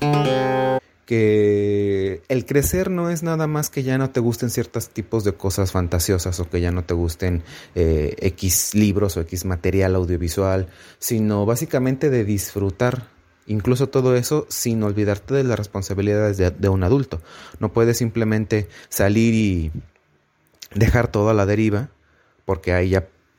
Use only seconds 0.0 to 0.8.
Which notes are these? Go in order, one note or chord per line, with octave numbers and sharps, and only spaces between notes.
D3
G#3
C3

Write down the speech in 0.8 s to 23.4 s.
que el crecer no es nada más que ya no te gusten ciertos tipos de cosas fantasiosas o que ya no te gusten eh, X libros o X material audiovisual, sino básicamente de disfrutar Incluso todo eso sin olvidarte de las responsabilidades de, un adulto. No puedes simplemente salir y dejar todo a la deriva, porque hay ya